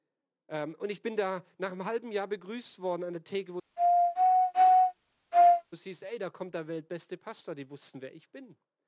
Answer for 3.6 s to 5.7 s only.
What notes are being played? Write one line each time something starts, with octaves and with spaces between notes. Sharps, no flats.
F5
F#5
F#5
F5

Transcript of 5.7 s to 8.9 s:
es hieß, ey, da kommt der weltbeste Pastor, die wussten, wer ich bin.